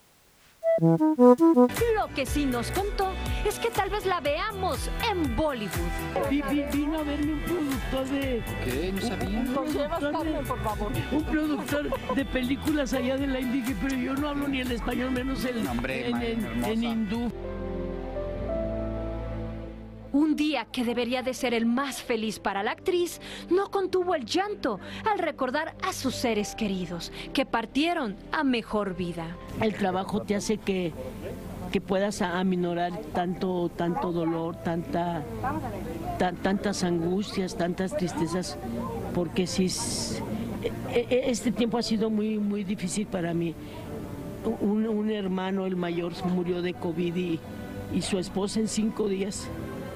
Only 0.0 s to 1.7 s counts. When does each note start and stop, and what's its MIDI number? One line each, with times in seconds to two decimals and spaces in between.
0.64 0.80 76
0.80 0.95 52
0.99 1.13 63
1.17 1.32 59
1.40 1.54 64
1.55 1.64 59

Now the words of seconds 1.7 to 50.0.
lo que sí nos contó es que tal vez la veamos en Bollywood. vino a verme un productor de... ¿Qué? No sabía. Un, productor de, por favor. Un productor de películas allá de la India, pero yo no hablo ni el español, menos el, en, en hindú. Un día que debería de ser el más feliz para la actriz, no contuvo el llanto al recordar a sus seres queridos que partieron a mejor vida. El trabajo te hace que, que puedas aminorar tanto, tanto dolor, tanta, tantas angustias, tantas tristezas, porque si e, e, este tiempo ha sido muy, muy difícil para mí. Un, hermano, el mayor, murió de COVID y su esposa en cinco días.